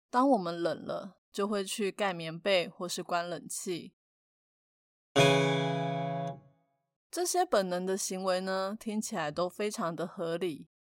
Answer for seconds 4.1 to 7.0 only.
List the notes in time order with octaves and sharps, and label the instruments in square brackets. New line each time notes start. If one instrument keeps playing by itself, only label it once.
[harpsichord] C#3 E3 G#5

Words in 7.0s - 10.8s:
这些本能的行为呢，听起来都非常的合理。